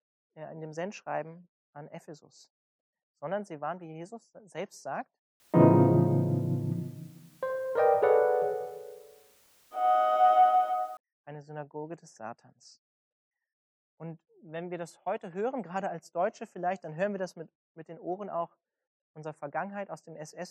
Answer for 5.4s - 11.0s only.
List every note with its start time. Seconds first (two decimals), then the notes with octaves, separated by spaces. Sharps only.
5.54 A2 C#3 E3 F3 B3 D#4
7.43 C5
7.75 A#4 B4 D5 D#5 G5
8.02 G#4 A4 B4 C#5 D5 F#5
9.76 D#5 F#5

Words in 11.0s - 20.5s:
eine Synagoge des Satans. Und wenn wir das heute hören, gerade als Deutsche vielleicht, dann hören wir das mit, mit den Ohren auch unserer Vergangenheit aus dem äh,